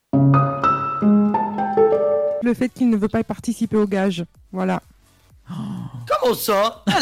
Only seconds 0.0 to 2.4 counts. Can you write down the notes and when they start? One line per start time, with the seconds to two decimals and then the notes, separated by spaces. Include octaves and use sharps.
0.13 C#3
0.34 D#6
0.64 E6
1.02 G#3
1.34 A5
1.58 G5
1.77 A4
1.92 D5